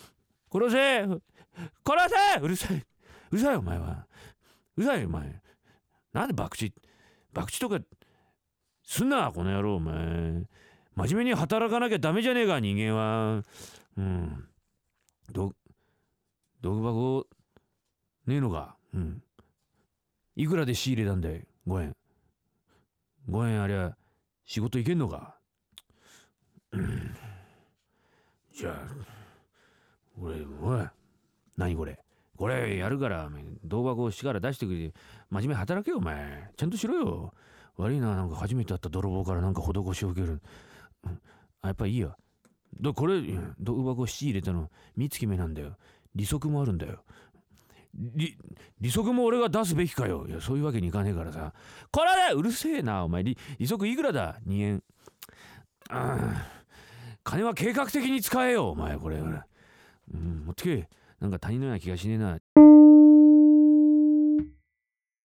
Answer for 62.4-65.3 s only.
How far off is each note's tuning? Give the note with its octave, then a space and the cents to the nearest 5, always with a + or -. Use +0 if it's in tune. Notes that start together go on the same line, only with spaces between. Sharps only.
D4 +40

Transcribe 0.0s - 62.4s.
殺せ殺せうるさいうるさいお前は。うるさいお前。なんで博打博打とかすんなこの野郎お前。真面目に働かなきゃダメじゃねえか人間は。うん。ど道具箱ねえのか。うん。いくらで仕入れたんだい？5円 5円ありゃ 仕事行けんのか？うん。じゃあ俺おい何これ？これやるからお前道具箱を市から出してくれて真面目働けよお前。ちゃんとしろよ。悪いななんか初めて会った泥棒からなんか施しを受ける、うん。あやっぱいいやだこれうん。道具箱を七入れたの三月目なんだよ。利息もあるんだよ。利息も俺が出すべきかよ。いやそういうわけにいかねえからさ。これだうるせえなお前。利息いくらだ？2円。あー金は計画的に使えよお前これ。うん持ってけ。なんか他人のような気がしねえな。